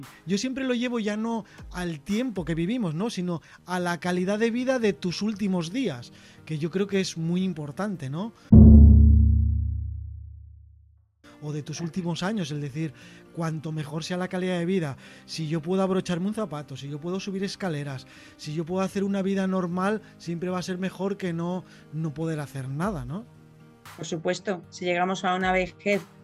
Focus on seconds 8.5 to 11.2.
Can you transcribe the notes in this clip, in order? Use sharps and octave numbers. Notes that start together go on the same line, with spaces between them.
D2 G#2 C#3 A3